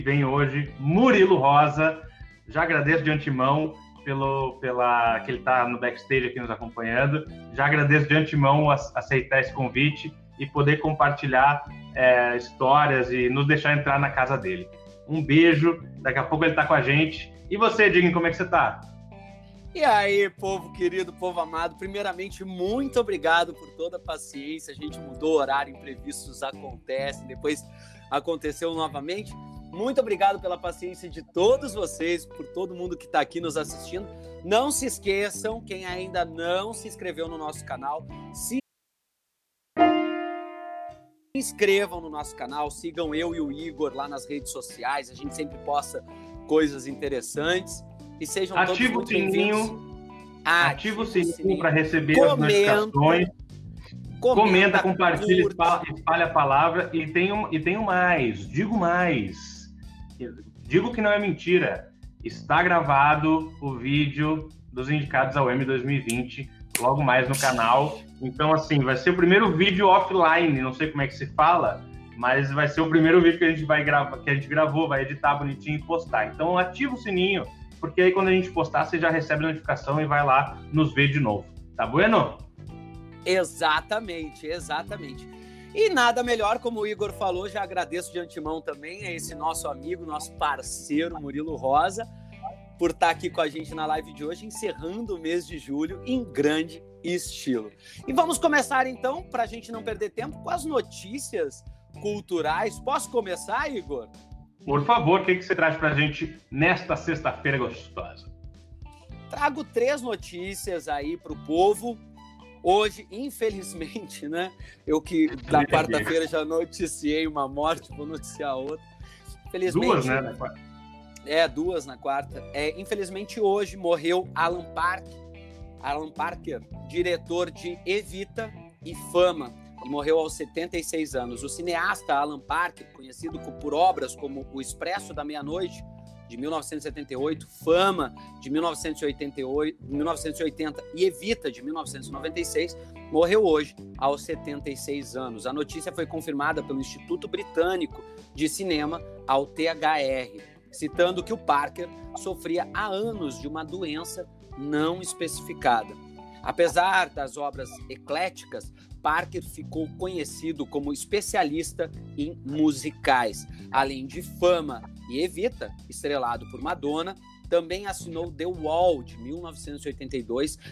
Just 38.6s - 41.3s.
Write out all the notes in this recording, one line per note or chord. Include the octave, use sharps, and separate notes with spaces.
D#4 F4 F5